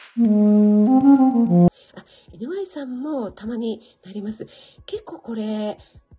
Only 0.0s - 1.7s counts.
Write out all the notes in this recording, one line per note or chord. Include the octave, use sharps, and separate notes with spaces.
A#3
G#3
C4
C#4
C4
A#3
F3